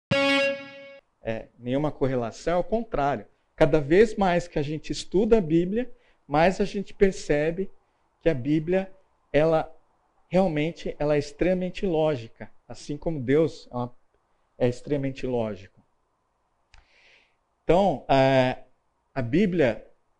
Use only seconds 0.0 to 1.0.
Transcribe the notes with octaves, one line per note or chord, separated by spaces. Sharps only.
C#4